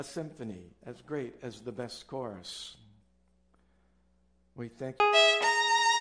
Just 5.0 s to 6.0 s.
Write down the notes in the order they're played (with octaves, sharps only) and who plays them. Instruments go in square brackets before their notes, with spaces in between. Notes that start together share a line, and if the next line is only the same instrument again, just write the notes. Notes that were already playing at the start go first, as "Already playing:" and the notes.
Already playing: [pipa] G#4
[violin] E5
A#5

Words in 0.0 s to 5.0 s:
symphony, as great as the best chorus. We thank